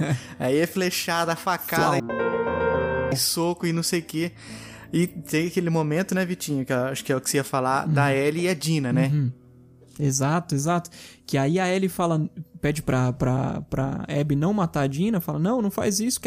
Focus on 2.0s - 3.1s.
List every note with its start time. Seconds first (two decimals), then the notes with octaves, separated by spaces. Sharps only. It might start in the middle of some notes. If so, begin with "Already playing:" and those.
Already playing: A#2
2.09 C5
2.19 F3 A#4
2.33 A#4
2.47 E2 C5
2.60 A#4
2.73 C3 C5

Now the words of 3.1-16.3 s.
e soco e não sei o quê. E tem aquele momento, né, Vitinho, que eu acho que é o que você ia falar, Uhum. da Ellie e a Dina, né? Exato, exato. Que aí a Ellie fala, pede pra, pra, pra Abby não matar a Dina, fala, não, não faz isso que